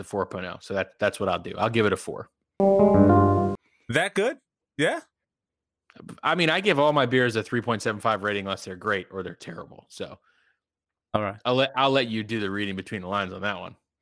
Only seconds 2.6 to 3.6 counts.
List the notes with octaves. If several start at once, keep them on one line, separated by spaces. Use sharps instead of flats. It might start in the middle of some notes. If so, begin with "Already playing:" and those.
Already playing: G3
G#3
G2
F4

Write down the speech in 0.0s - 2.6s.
to 4.0. So that that's what I'll do. I'll give it a four.